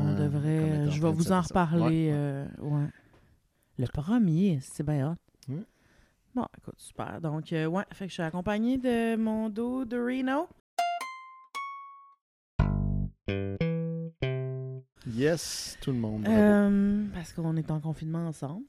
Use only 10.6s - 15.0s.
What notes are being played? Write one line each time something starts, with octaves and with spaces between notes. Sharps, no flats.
F5
C6
C#6
G1
G2
E3
C3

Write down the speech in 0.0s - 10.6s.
On devrait. Je vais vous en reparler. Ouais, ouais. euh. Le premier, c'est bien hot. Bon, écoute, super. Donc, euh, ouais, fait que je suis accompagnée de mon dos de Reno.